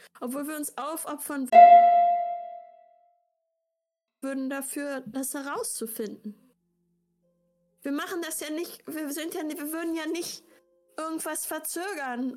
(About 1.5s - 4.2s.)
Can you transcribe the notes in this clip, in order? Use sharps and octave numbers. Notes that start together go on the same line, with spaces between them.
E5 F5